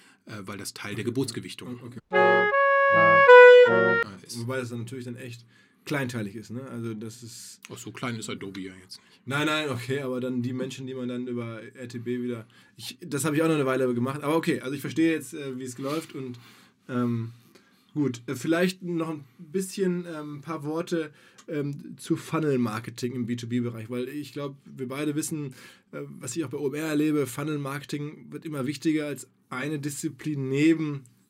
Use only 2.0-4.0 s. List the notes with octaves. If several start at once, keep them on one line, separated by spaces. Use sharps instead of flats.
A#2 F#3 G#4
C#5
G#2 E3
B4
A#2 F#3 A#4